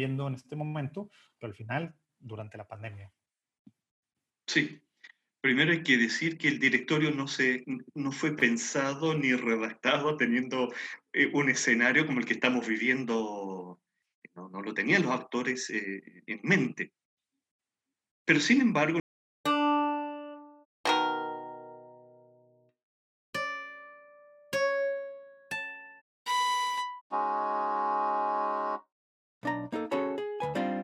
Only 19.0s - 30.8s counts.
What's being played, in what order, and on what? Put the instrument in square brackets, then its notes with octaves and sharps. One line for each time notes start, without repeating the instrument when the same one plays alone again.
[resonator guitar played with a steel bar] D4
[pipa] B2 D#3 A#4
[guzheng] D5
C#5
A5
[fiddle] B5
[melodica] G#3 C#4 D#4 F#4
[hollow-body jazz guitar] B1 D4 A#5
A#3 D#4 G4 A4
C#4 F#4 G#4 A4 C#5 B5
G#4
D2 C#3 B4 G#5
G3 C4 D4 D#4 F4